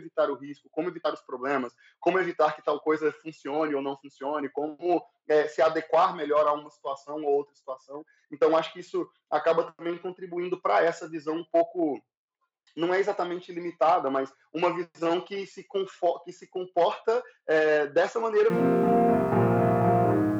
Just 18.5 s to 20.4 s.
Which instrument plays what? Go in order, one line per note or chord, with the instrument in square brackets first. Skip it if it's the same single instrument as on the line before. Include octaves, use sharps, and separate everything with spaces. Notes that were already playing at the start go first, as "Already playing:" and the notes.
Already playing: [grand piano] F3 A#3
C3
F3 A#3
C2
A#2 F3
C2
A#2 F3
G#2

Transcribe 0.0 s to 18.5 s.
evitar o risco, como evitar os problemas, como evitar que tal coisa funcione ou não funcione, como é, se adequar melhor a uma situação ou outra situação. Então, acho que isso acaba também contribuindo para essa visão um pouco não é exatamente limitada, mas uma visão que se, que se comporta é, dessa maneira